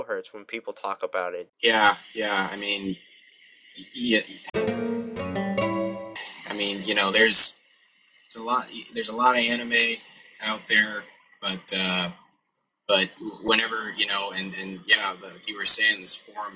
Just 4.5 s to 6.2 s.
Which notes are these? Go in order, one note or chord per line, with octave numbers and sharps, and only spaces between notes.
F3 A3 C#4
A#3
F#2 C#4
G3
E4 C#5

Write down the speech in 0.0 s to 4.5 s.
hurts when people talk about it. Yeah, yeah. I mean, yeah,